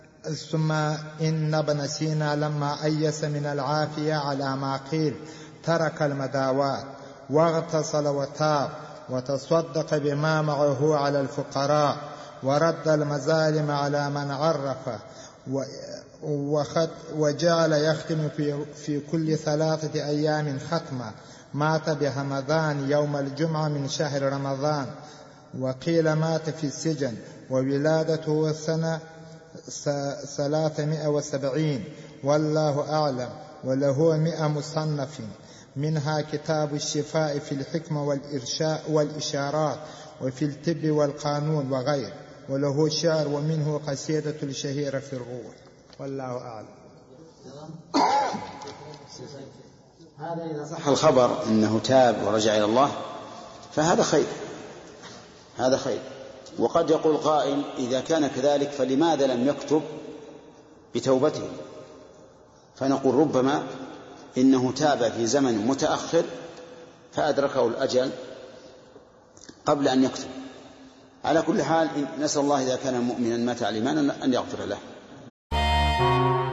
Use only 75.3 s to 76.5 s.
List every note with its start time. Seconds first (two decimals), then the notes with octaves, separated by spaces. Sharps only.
75.52 D2 D#5 F5 A#5
75.99 C3 F#4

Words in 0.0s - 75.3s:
ثم إن ابن سينا لما أيس من العافية على ما قيل ترك المداوات واغتسل وتاب وتصدق بما معه على الفقراء. ورد المزالم على من وخد وجعل يختم في, في كل ثلاثة أيام ختمة. مات بهمذان يوم الجمعة من شهر رمضان. وقيل مات في السجن. وولادته سنة ثلاثمائة وسبعين. والله أعلم. وله مئة مصنف. منها كتاب الشفاء في الحكمة والإرشاء والإشارات. وفي الطب والقانون وغير وله شعر ومنه قصيدة الشهيرة في الروح والله أعلم. هذا إذا صح الخبر أنه تاب ورجع إلى الله فهذا خير. هذا خير. وقد يقول قائل إذا كان كذلك فلماذا لم يكتب بتوبته؟ فنقول ربما إنه تاب في زمن متأخر فأدركه الأجل قبل أن يكتب. على كل حال نسأل الله إذا كان مؤمنا مات على الإيمان أن يغفر له.